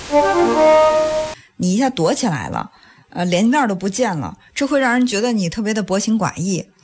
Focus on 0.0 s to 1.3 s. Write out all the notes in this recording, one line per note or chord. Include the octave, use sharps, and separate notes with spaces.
D4
G4
F4
A#3
D#4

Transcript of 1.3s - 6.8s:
你一下躲起来了，呃，连面都不见了，这会让人觉得你特别的薄情寡义。